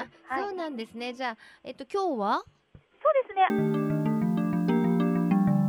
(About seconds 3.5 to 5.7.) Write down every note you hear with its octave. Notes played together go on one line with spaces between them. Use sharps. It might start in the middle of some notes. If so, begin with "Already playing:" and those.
Already playing: A3 D4 G4
D#3
D4
D#3
A3
F3
D4
F3
A#3 G4
F3
D4
F3
G3
D3